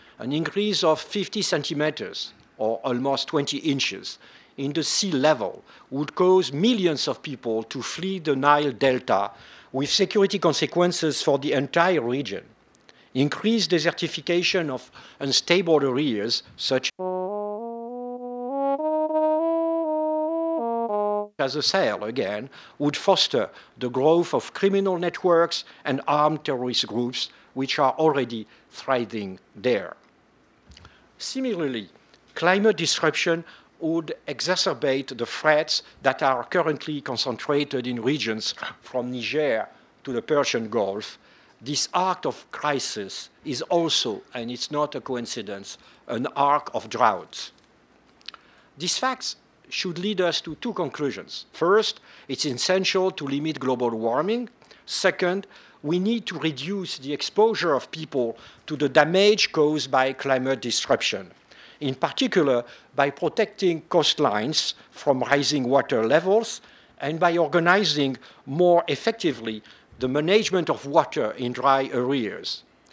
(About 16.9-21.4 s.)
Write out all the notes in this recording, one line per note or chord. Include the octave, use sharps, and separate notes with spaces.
F#3
G#3
A#3
B3
B3
C#4
D#4
D#4
E4
D#4
E4
A#3
G#3